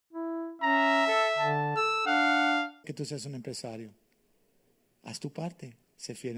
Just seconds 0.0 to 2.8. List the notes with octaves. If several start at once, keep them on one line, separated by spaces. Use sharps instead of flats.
E4
C#4 E5 A#5
A4
D3 A5
A4 E6
D4 F5 F#5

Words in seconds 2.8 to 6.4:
que tú seas un empresario. Haz tu parte, se fiel